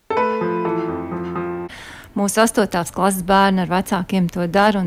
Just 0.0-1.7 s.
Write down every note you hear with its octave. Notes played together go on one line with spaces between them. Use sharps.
A4
A3 B4
F3
E3 A4
F2
F3
F3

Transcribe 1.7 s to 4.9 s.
Uh, mūsu astotās klases bērni ar vecākiem to dara.